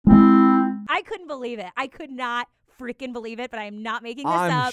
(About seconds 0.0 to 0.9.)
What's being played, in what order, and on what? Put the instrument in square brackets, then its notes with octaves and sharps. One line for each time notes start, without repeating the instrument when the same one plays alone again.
[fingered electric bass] G#3 [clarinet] C4 [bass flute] E4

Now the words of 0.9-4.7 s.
I couldn't believe it. I could not freaking believe it. But I am not making this I'm up.